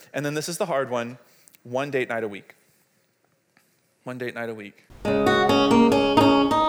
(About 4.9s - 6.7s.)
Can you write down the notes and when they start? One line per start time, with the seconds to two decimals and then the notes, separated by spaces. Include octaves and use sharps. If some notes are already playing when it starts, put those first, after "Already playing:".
5.05 C#3 G#3
5.26 F#4
5.49 C#4
5.71 A#3
5.92 C#4
6.17 D#4
6.21 C#4
6.51 D#4